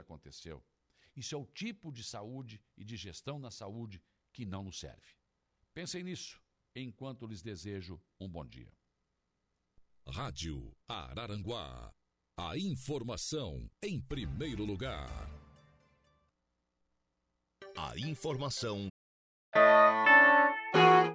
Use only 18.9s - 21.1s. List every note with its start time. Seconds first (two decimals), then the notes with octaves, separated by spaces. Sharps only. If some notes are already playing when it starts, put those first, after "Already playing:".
19.55 A2 A3 D#5
20.06 C#4 D4 A4
20.74 E3 A#3 F#4 G#4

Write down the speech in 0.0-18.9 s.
aconteceu. Isso é o tipo de saúde e de gestão na saúde que não nos serve. Pensem nisso enquanto lhes desejo um bom dia. Rádio Araranguá. A informação em primeiro lugar. A informação